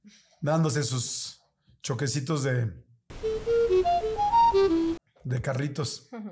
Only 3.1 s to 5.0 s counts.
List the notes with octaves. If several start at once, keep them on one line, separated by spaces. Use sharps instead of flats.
A4
A#4
F#4
F5
A4
G#5
A#5
G4
E4